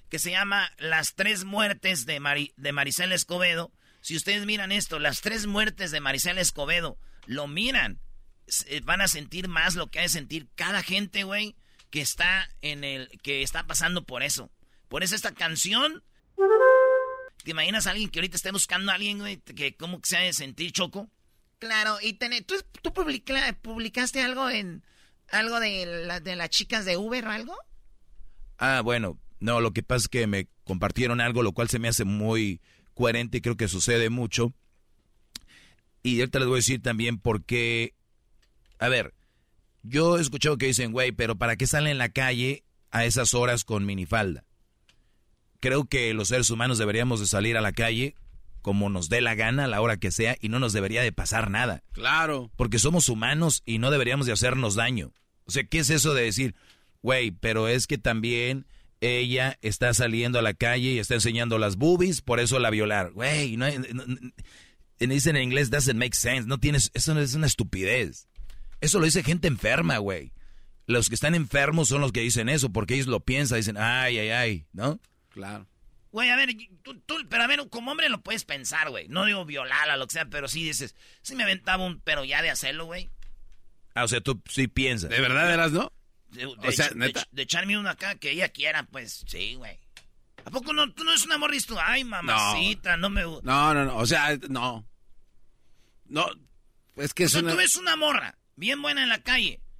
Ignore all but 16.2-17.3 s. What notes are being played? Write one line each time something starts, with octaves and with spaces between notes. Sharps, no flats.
G4
A4
C5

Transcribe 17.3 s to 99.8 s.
¿Te imaginas a alguien que ahorita esté buscando a alguien, güey, que cómo se ha de sentir choco? Claro, y ¿tú, tú publicaste algo en algo de, la, de las chicas de Uber o algo? Ah, bueno, no, lo que pasa es que me compartieron algo, lo cual se me hace muy coherente y creo que sucede mucho. Y ahorita les voy a decir también por qué. A ver, yo he escuchado que dicen, güey, pero ¿para qué salen en la calle a esas horas con minifalda? creo que los seres humanos deberíamos de salir a la calle como nos dé la gana a la hora que sea y no nos debería de pasar nada. Claro. Porque somos humanos y no deberíamos de hacernos daño. O sea, ¿qué es eso de decir, güey, pero es que también ella está saliendo a la calle y está enseñando las boobies, por eso la violar? Güey, no, dicen en inglés doesn't make sense, no tienes, eso es una estupidez. Eso lo dice gente enferma, güey. Los que están enfermos son los que dicen eso, porque ellos lo piensan, dicen, ay, ay, ay, ¿no? Claro. Güey, a ver, tú, pero a ver, como hombre lo puedes pensar, güey. No digo violarla, lo que sea, pero sí dices, sí me aventaba un, pero ya de hacerlo, güey. Ah, o sea, tú sí piensas. ¿De verdad eras, no? De, o sea, ¿neta? De, echarme una acá que ella quiera, pues sí, güey. ¿A poco no, tú no eres una morrista? Ay, mamacita, no, me... No, no, no, o sea, no. No, es que o sea, tú ves una morra bien buena en la calle